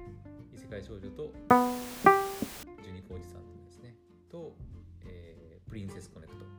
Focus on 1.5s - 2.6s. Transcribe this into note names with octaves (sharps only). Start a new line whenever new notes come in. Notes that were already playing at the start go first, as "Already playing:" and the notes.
B3
G4